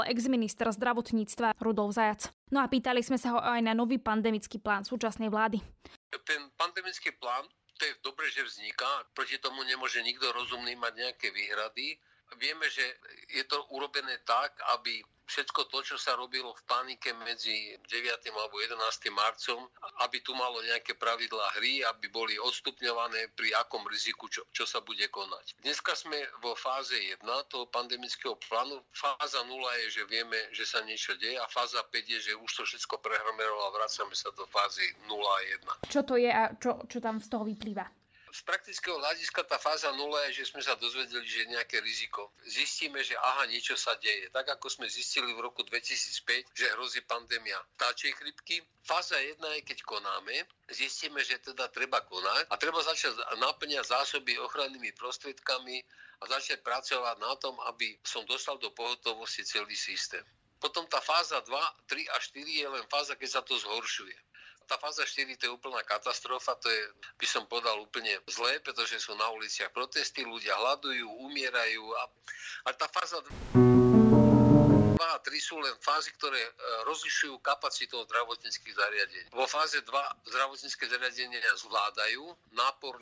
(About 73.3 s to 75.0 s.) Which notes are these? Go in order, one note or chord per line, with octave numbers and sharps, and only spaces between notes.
B2
B2
A3
E1
E1
D3
G#2